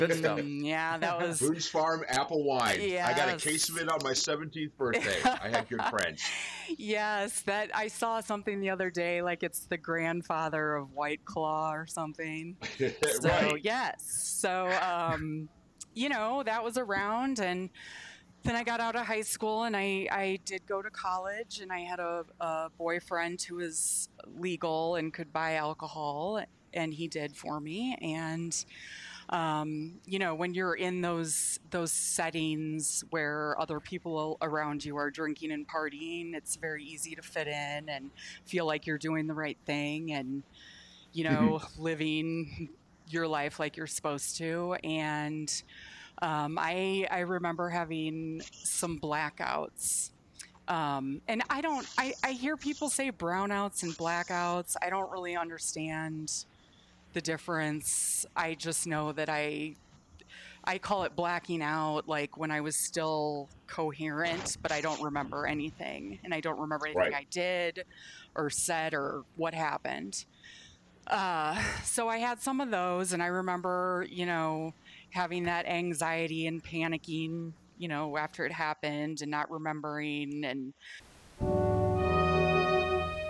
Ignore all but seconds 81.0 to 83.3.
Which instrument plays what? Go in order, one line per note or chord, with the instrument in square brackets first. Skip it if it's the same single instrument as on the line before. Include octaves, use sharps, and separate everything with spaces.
[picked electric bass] E1 B1 [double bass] G#2 D4 [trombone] F#4
[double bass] E2 [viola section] D#5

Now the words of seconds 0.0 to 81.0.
Good stuff. Mm, Yeah, that was. Boone's Farm apple wine. I got a case of it on my 17th birthday. I had good friends. Yes, that I saw something the other day, like it's the grandfather of White Claw or something. So right. yes, so um, you know that was around, and then I got out of high school, and I I did go to college, and I had a, a boyfriend who was legal and could buy alcohol, and he did for me, and um, you know when you're in those those settings where other people around you are drinking and partying it's very easy to fit in and feel like you're doing the right thing and you know living your life like you're supposed to. And um, I, I remember having some blackouts. Um, and I don't I, I hear people say brownouts and blackouts. I don't really understand the difference. I just know that I I call it blacking out like when I was still coherent, but I don't remember anything and I don't remember anything Right. I did or said or what happened. Uh, so I had some of those and I remember, you know, having that anxiety and panicking, you know, after it happened and not remembering and